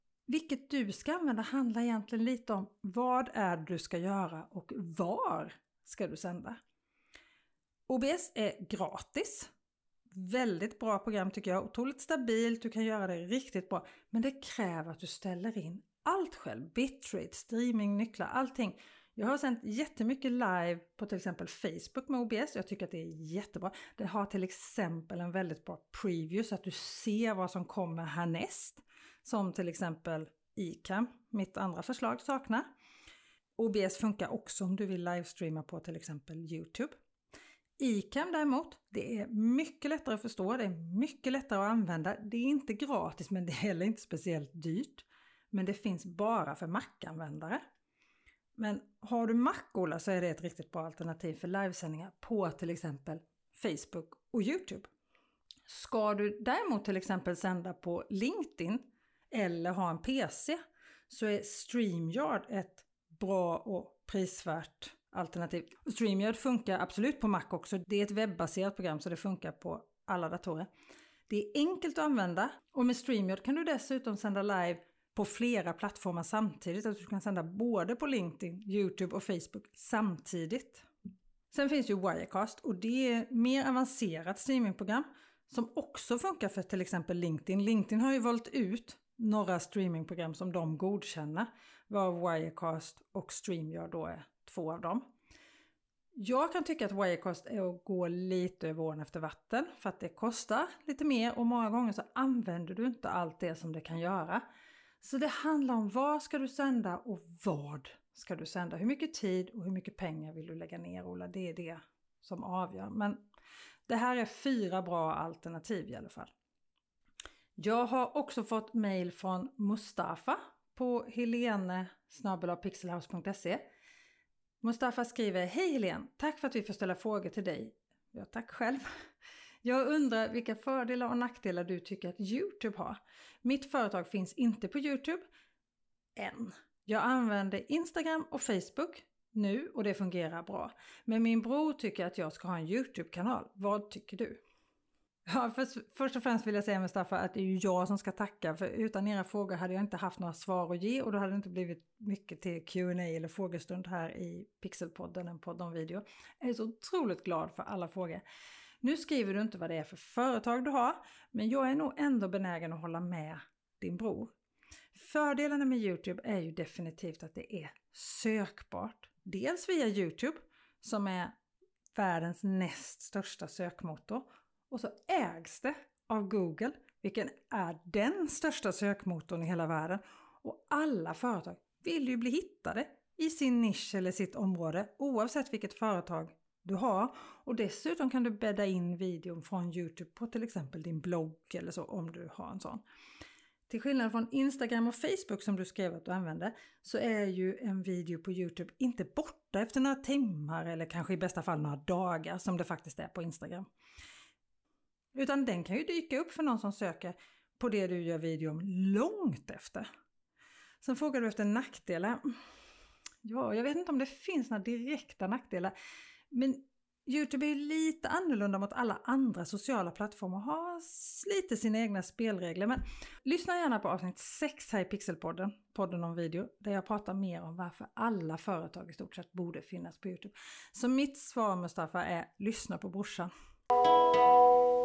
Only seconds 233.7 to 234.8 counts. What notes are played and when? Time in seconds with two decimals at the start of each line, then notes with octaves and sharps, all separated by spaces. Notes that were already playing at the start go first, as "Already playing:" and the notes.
Already playing: B3 G#4
233.84 E4
234.13 B3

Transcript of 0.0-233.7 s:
vilket du ska använda handlar egentligen lite om vad är det du ska göra och var ska du sända. OBS är gratis. Väldigt bra program tycker jag. Otroligt stabilt, du kan göra det riktigt bra. Men det kräver att du ställer in allt själv. Bitrate, streaming, nycklar, allting. Jag har sänt jättemycket live på till exempel Facebook med OBS. Jag tycker att det är jättebra. Det har till exempel en väldigt bra preview så att du ser vad som kommer härnäst. Som till exempel ICAM, mitt andra förslag, saknar. OBS funkar också om du vill livestreama på till exempel Youtube. ICAM däremot, det är mycket lättare att förstå, det är mycket lättare att använda. Det är inte gratis men det är heller inte speciellt dyrt. Men det finns bara för Mac-användare. Men har du Mac Ola så är det ett riktigt bra alternativ för livesändningar på till exempel Facebook och Youtube. Ska du däremot till exempel sända på LinkedIn eller ha en PC så är StreamYard ett bra och prisvärt alternativ. StreamYard funkar absolut på Mac också. Det är ett webbaserat program så det funkar på alla datorer. Det är enkelt att använda och med StreamYard kan du dessutom sända live på flera plattformar samtidigt. Alltså du kan sända både på LinkedIn, Youtube och Facebook samtidigt. Sen finns ju Wirecast och det är mer avancerat streamingprogram som också funkar för till exempel LinkedIn. LinkedIn har ju valt ut några streamingprogram som de godkänner, varav Wirecast och StreamYard då är två av dem. Jag kan tycka att Wirecast är att gå lite över ån efter vatten för att det kostar lite mer och många gånger så använder du inte allt det som det kan göra. Så det handlar om vad ska du sända och vad ska du sända? Hur mycket tid och hur mycket pengar vill du lägga ner Ola? Det är det som avgör. Men det här är fyra bra alternativ i alla fall. Jag har också fått mail från Mustafa på helene pixelhouse.se. Mustafa skriver Hej Helene! Tack för att vi får ställa frågor till dig. Ja, tack själv. Jag undrar vilka fördelar och nackdelar du tycker att Youtube har. Mitt företag finns inte på Youtube än. Jag använder Instagram och Facebook nu och det fungerar bra. Men min bror tycker att jag ska ha en Youtube-kanal. Vad tycker du? Ja, först, först och främst vill jag säga Mustafa att det är ju jag som ska tacka för utan era frågor hade jag inte haft några svar att ge och då hade det inte blivit mycket till Q&A eller frågestund här i Pixelpodden, en podd om video. Jag är så otroligt glad för alla frågor. Nu skriver du inte vad det är för företag du har, men jag är nog ändå benägen att hålla med din bror. Fördelarna med Youtube är ju definitivt att det är sökbart. Dels via Youtube, som är världens näst största sökmotor, och så ägs det av Google, vilken är den största sökmotorn i hela världen. Och alla företag vill ju bli hittade i sin nisch eller sitt område, oavsett vilket företag du har. Och dessutom kan du bädda in videon från Youtube på till exempel din blogg eller så om du har en sån. Till skillnad från Instagram och Facebook som du skrev att du använde så är ju en video på Youtube inte borta efter några timmar eller kanske i bästa fall några dagar som det faktiskt är på Instagram. Utan den kan ju dyka upp för någon som söker på det du gör video om långt efter. Sen frågar du efter nackdelar. Ja, jag vet inte om det finns några direkta nackdelar. Men Youtube är lite annorlunda mot alla andra sociala plattformar och har lite sina egna spelregler. Men lyssna gärna på avsnitt 6 här i Pixelpodden, podden om video, där jag pratar mer om varför alla företag i stort sett borde finnas på Youtube. Så mitt svar Mustafa är lyssna på brorsan.